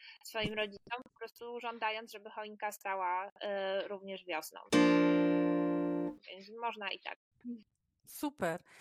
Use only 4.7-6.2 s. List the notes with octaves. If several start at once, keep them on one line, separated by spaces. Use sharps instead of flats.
F3 A#3 D4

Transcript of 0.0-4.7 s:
swoim rodzicom, po prostu żądając, żeby choinka stała y, również wiosną.